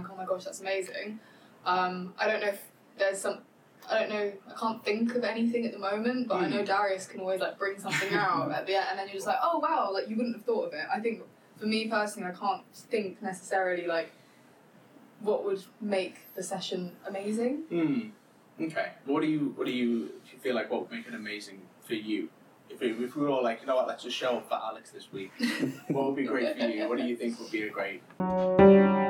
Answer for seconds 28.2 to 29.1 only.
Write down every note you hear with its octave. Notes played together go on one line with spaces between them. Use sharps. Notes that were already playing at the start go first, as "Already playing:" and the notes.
Already playing: F#3
G3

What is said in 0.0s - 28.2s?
like, oh my gosh, that's amazing. Um, I don't know if there's some. I don't know. I can't think of anything at the moment, but I know Darius can always like bring something out at the end, and then you're just like, oh wow, like you wouldn't have thought of it. I think for me personally, I can't think necessarily like what would make the session amazing. Hmm. Okay. What do you what do you, do you feel like? What would make it amazing for you? If we, if we were all like, you know what, let's just show up for Alex this week. what would be great for you? What do you think would be a great